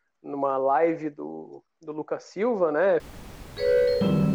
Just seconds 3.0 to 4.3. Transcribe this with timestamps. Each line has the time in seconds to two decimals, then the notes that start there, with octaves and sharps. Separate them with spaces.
3.57 G#4 B4 C#5
3.87 A#4
4.01 D#3 F#3 G3 C4 E4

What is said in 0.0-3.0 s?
numa live do, do Lucas Silva, né?